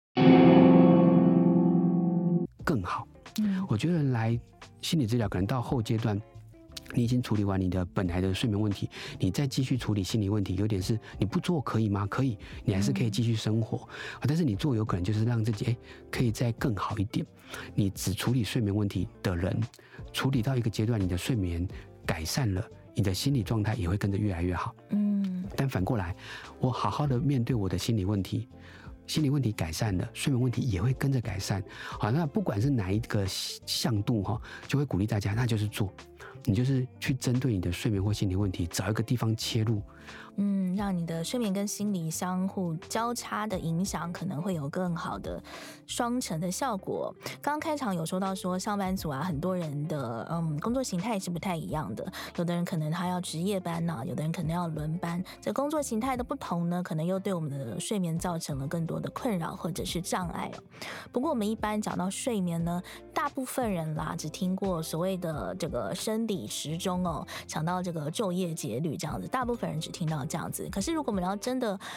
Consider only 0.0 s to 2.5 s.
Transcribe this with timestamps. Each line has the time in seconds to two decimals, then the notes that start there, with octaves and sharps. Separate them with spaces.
0.17 E3 F3 G3 A3 C4 F#4